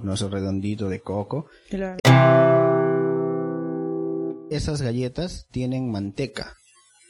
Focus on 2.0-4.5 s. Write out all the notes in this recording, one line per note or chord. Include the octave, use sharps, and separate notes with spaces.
C3 E3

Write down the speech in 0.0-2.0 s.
no esos redonditos de coco, Claro.